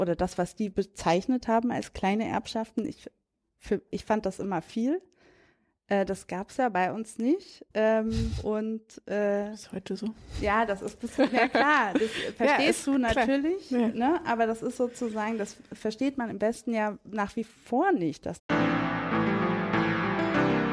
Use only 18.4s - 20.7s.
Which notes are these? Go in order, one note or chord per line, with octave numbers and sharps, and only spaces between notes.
A#1 A2 E3 D4
C4
C4
A#1 A2 E3 A3
G3
F3
A#1 A2 E3
G3
E4
C2 C3 E3 D4
A#3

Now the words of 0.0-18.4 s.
Oder das, was die bezeichnet haben als kleine Erbschaften. Ich, für, ich fand das immer viel. Äh, das gab's ja bei uns nicht. Ähm, und äh, Ist heute so. ja, das ist das, ja klar, das verstehst ist du klar. natürlich, Ja. ne? Aber das ist sozusagen, das versteht man im besten ja nach wie vor nicht, dass